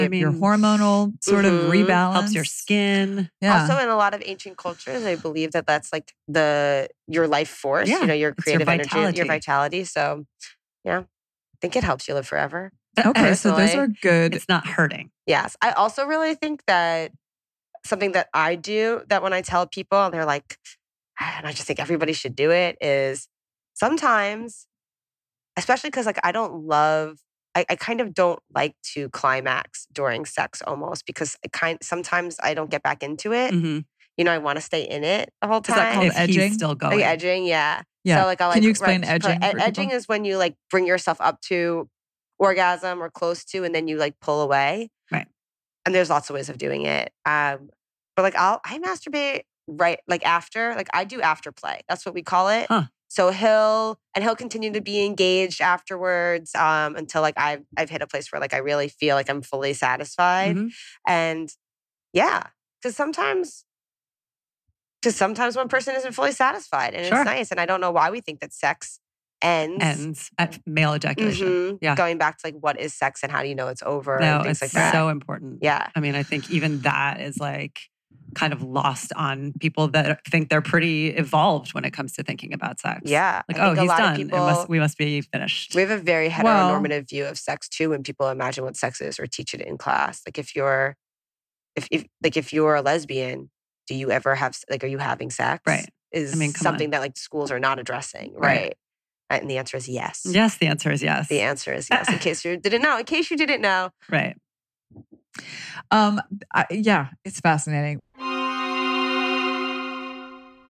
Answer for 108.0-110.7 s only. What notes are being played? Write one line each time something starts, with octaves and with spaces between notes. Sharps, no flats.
C4 F#4 C6 D#6 F6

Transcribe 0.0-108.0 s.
I mean, your hormonal sort of Mhm. rebalance. helps your skin. Yeah. Also, in a lot of ancient cultures, I believe that that's like the your life force. Yeah, you know, your it's your creative energy, vitality. your vitality. So, yeah, I think it helps you live forever. okay, so those are good. It's not hurting. Yes, I also really think that something that I do that when I tell people, they're like, and I just think everybody should do it. Is sometimes, especially because like I don't love. I, I kind of don't like to climax during sex almost because I kind sometimes I don't get back into it. Mhm. You know, I want to stay in it the whole time. Is that called If edging? he's still going. Like edging, yeah. yeah. So like I'll Can you explain right, edging ed- for edging people? is when you like bring yourself up to orgasm or close to, and then you like pull away. Right. And there's lots of ways of doing it. Um, but like I'll I masturbate right like after like I do after play. That's what we call it. Huh. So he'll and he'll continue to be engaged afterwards um, until like I've I've hit a place where like I really feel like I'm fully satisfied. Mhm. And yeah, because sometimes, because sometimes one person isn't fully satisfied and Sure. it's nice. And I don't know why we think that sex ends. Ends at male ejaculation. Mhm. Yeah. Going back to like what is sex and how do you know it's over No, and things it's like that. so important. yeah. I mean, I think even that is like kind of lost on people that think they're pretty evolved when it comes to thinking about sex. Yeah. Like, oh, he's done. people- must, we must be finished. We have a very Well- heteronormative view of sex too when people imagine what sex is or teach it in class. Like if you're if, if like if you're a lesbian, do you ever have like are you having sex? Right. Is I mean, something on. that like schools are not addressing, Right. right? And the answer is yes. yes, the answer is yes. The answer is yes. In case you didn't know, in case you didn't know, Right. Um, I, yeah, it's fascinating.